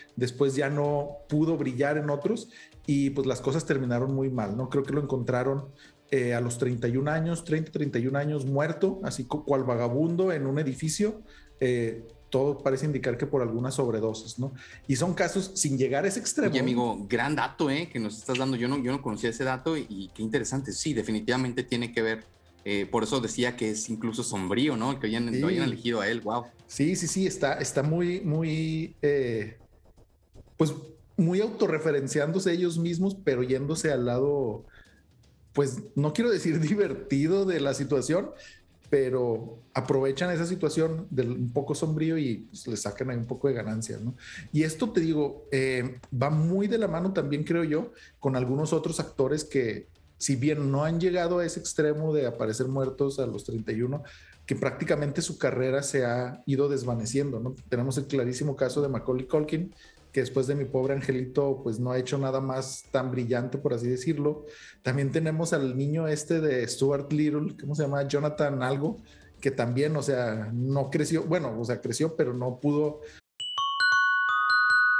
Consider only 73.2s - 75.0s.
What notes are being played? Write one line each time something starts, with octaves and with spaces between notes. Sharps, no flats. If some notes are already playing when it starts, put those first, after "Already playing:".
F#7
C#6
F#6
C#6
D#6
F#6
F#6